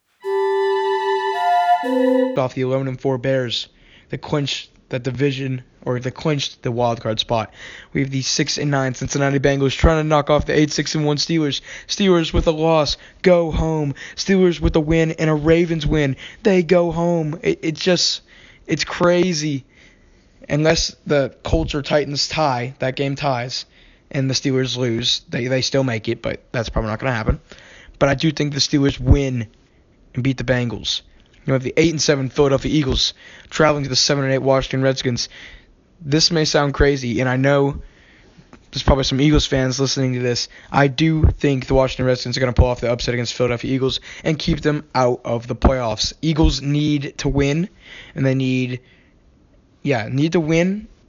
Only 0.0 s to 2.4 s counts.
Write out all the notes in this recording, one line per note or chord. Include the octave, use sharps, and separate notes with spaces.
G4 A5 B5
F5
C4 B4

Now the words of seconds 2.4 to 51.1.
off the 11 and 4 Bears. They clinch that division or they clinched the wild card spot. We have the six and nine Cincinnati Bengals trying to knock off the eight six and one Steelers. Steelers with a loss go home. Steelers with a win and a Ravens win they go home. It, it's just it's crazy. Unless the Colts or Titans tie, that game ties, and the Steelers lose, they they still make it, but that's probably not going to happen. But I do think the Steelers win and beat the Bengals. You have the eight and seven Philadelphia Eagles traveling to the seven and eight Washington Redskins. This may sound crazy, and I know there's probably some Eagles fans listening to this. I do think the Washington Redskins are going to pull off the upset against Philadelphia Eagles and keep them out of the playoffs. Eagles need to win, and they need, yeah, need to win,